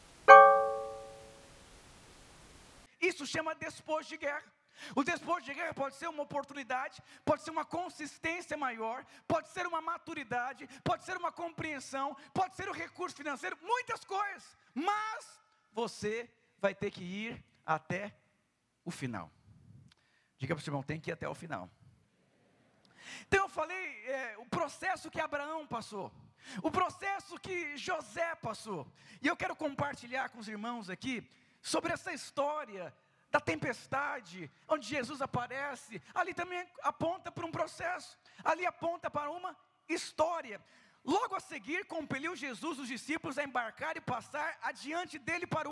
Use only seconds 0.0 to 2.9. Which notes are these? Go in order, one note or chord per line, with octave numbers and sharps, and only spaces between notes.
A4 C#5 G5 C#6 D6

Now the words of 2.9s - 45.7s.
Isso chama despojo de guerra. O despojo de guerra pode ser uma oportunidade, pode ser uma consistência maior, pode ser uma maturidade, pode ser uma compreensão, pode ser o um recurso financeiro, muitas coisas, mas você vai ter que ir até o final. Diga para o seu irmão, tem que ir até o final. Então eu falei é, o processo que Abraão passou, o processo que José passou, e eu quero compartilhar com os irmãos aqui sobre essa história da tempestade, onde Jesus aparece, ali também aponta para um processo, ali aponta para uma história. Logo a seguir, compeliu Jesus os discípulos a embarcar e passar adiante dele para o